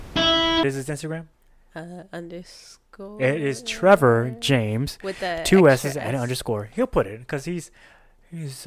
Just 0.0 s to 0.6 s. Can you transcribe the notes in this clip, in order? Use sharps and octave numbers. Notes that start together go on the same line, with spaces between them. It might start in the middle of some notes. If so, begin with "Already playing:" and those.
E4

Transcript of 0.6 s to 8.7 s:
is his Instagram? uh, underscore. It is Trevor James, with the two S's and S. underscore. He'll put it because he's he's